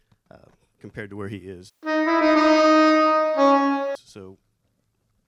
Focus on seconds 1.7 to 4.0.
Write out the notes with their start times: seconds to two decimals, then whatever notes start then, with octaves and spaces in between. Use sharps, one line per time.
1.85 D#4
2.07 E4
2.21 D#4
2.36 D#4
3.37 C#4